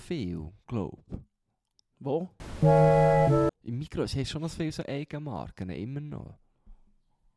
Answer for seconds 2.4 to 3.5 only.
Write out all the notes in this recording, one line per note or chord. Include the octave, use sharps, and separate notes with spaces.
D#3 A#4 C#5 E5 G#5
C#3 E4 A4 D5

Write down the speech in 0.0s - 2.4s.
viel, glaube ich. Wo?